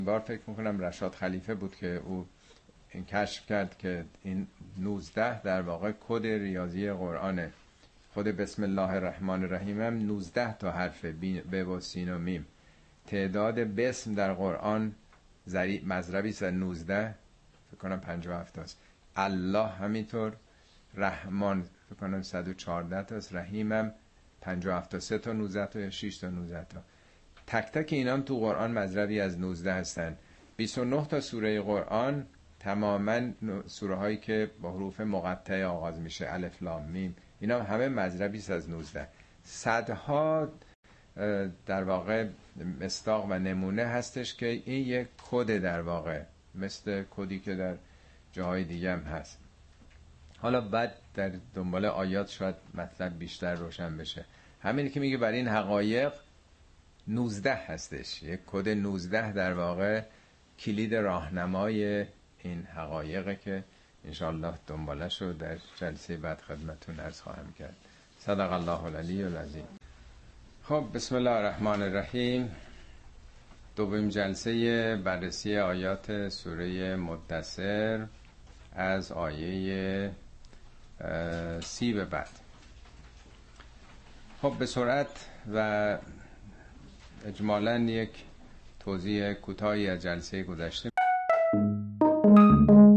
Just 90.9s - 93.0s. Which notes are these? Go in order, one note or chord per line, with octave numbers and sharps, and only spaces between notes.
F#5
E5
G#2
D#4
G#3
D#6
D2
G#3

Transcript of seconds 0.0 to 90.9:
بار فکر می‌کنم رشاد خلیفه بود که او این کشف کرد که این 19 در واقع کد ریاضی قرآنه. خود بسم الله الرحمن الرحیم هم 19 تا حرف ب و سین و میم. تعداد بسم در قرآن ضریب مضربی 19 فکر کنم 57 است الله همینطور رحمان فکر کنم 114 تاست رحیم هم 57 تا 3 تا 19 تا یا 6 تا 19 تا. تک تک اینام تو قرآن مضربی از 19 هستن. 29 تا سوره قرآن تماما سوره هایی که با حروف مقطع آغاز میشه. الف لام میم. اینا همه مضربی از 19 صدها در واقع مستاق و نمونه هستش که این یک کد در واقع مثل کدی که در جاهای دیگه هم هست. حالا بعد در دنبال آیات شاید مطلب بیشتر روشن بشه. همین که میگه برای این حقایق 19 هستش. یک کد 19 در واقع کلید راهنمای این حقایقه که انشاءالله دنبالش رو در جلسه بعد خدمتون ارز خواهم کرد. صدق الله العلی العظیم. خب بسم الله الرحمن الرحیم. دومین جلسه بررسی آیات سوره مدثر از آیه سی به بعد. خب به سرعت و اجمالا یک توضیح کوتاهی از جلسه گذشته